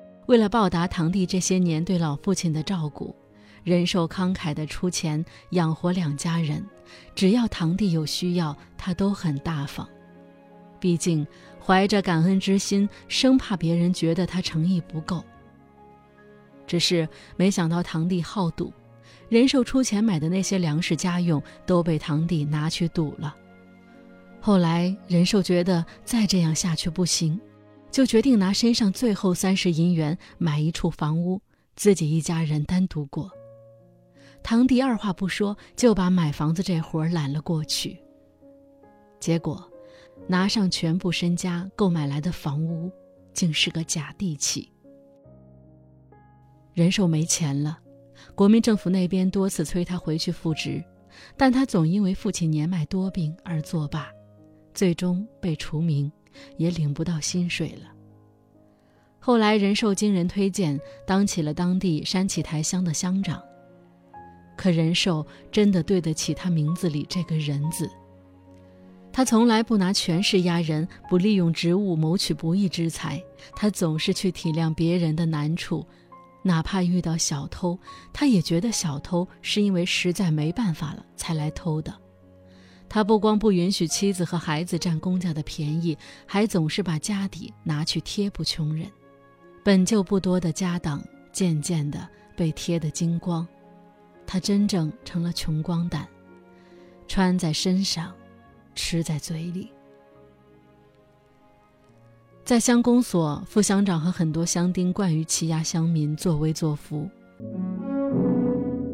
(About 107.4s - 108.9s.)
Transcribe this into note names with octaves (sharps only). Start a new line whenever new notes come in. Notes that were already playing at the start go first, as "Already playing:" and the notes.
Already playing: A2 G#3 B3 C#5
F#3
C#4
F1 F2 C#3 F#3 B3